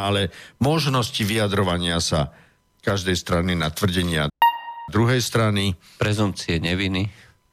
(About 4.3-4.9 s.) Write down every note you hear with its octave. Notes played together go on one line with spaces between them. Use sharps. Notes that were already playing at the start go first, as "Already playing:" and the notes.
A#5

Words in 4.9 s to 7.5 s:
druhej strany. Prezumcie neviny.